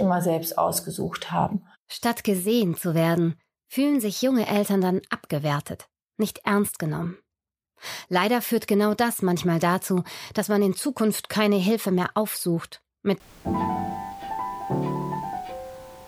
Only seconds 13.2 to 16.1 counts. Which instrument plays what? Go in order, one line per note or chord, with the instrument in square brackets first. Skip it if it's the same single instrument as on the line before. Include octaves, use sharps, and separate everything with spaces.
[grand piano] G1 F#2 E3 A3 [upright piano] G5
[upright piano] B5
A5
F#5
G5
G5
A5
B5
G5
[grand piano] D3 F#3 C4 E4 [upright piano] A5
[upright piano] B5
A5
B5
A5
G5
F#5
C5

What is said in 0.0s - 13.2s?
immer selbst ausgesucht haben. Statt gesehen zu werden, fühlen sich junge Eltern dann abgewertet, nicht ernst genommen. Leider führt genau das manchmal dazu, dass man in Zukunft keine Hilfe mehr aufsucht, mit